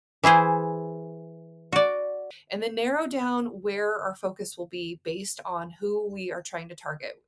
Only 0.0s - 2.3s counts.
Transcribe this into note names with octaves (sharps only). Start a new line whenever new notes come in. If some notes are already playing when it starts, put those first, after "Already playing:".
E3 E4 G#4 C5
F#4 D5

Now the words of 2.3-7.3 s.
and then narrow down where our focus will be based on who we are trying to target.